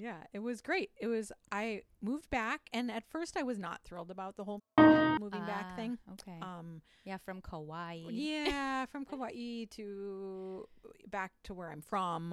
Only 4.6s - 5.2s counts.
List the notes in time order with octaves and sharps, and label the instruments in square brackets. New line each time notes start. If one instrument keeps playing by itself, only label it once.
[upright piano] D#4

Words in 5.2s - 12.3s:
moving back Ah, thing. Okay. Um yeah, from Kauai. yeah, from Kauai to back to where I'm from.